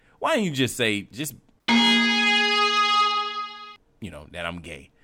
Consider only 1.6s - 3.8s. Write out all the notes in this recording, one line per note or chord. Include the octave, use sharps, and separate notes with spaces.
A#3 G#4